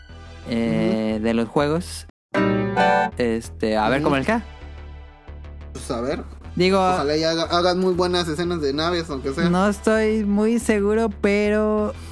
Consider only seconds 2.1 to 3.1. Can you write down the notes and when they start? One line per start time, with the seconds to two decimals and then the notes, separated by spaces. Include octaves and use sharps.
2.34 C2 A#2 F#3 G3 C4 D#4
2.77 F#3 A3 B4 D5 F#5 G5 A5